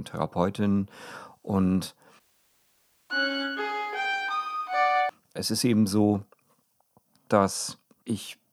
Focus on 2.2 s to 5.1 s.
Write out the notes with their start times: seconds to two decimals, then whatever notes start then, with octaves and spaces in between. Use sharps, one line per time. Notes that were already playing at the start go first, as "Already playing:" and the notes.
3.11 C#4 F#6
3.57 G#4
3.94 G5
4.30 D#6
4.69 D5 F#5